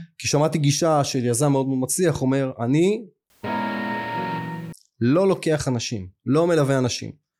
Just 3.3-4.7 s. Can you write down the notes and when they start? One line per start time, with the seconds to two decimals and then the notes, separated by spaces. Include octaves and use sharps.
3.44 A#2 G#3 B3 C#4 E4 A#5
4.15 E3 F#3 A#3